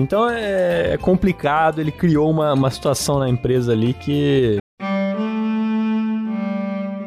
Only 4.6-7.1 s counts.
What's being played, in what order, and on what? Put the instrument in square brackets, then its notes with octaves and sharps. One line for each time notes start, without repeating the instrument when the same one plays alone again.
[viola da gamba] G3
A3
G3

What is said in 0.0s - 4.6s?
Então é, é complicado, ele criou uma, uma situação na empresa ali que.